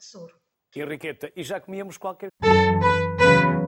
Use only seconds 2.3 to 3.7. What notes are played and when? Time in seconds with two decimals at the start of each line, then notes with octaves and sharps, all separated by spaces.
2.43 F#2 E3 A4
2.82 B4
3.20 E2 C#3 F#3 B4